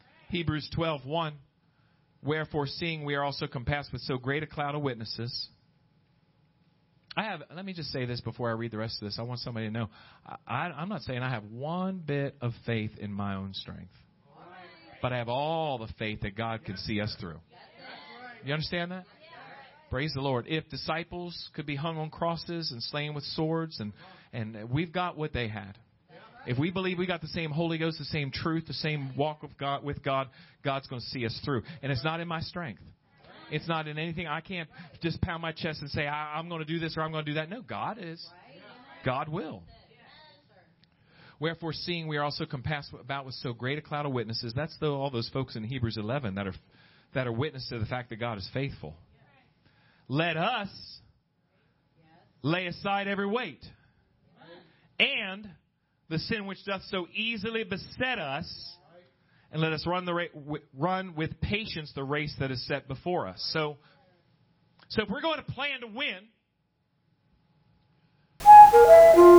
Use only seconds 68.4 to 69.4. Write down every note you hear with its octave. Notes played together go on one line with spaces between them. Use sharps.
G#5
A#4
E5
F4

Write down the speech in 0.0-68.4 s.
Hebrews 12, 1, wherefore seeing we are also compassed with so great a cloud of witnesses, I have, let me just say this before I read the rest of this. I want somebody to know. I, I'm not saying I have one bit of faith in my own strength. But I have all the faith that God can see us through. You understand that? Praise the Lord. If disciples could be hung on crosses and slain with swords and, and we've got what they had. If we believe we got the same Holy Ghost, the same truth, the same walk with God, with God, God's going to see us through. And it's not in my strength. It's not in anything. I can't just pound my chest and say, I, am going to do this or I'm going to do that. No, God is. God will. Wherefore, seeing we are also compassed about with so great a cloud of witnesses, that's the, all those folks in Hebrews 11 that are, that are witness to the fact that God is faithful. Let us lay aside every weight and the sin which doth so easily beset us and let us run the ra- run with patience the race that is set before us. So, so if we're going to plan to win,